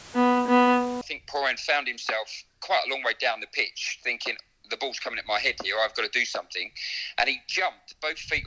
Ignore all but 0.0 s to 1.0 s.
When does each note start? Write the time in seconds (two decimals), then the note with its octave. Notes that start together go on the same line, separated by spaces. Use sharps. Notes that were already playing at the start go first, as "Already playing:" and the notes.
0.15 B3
0.48 B3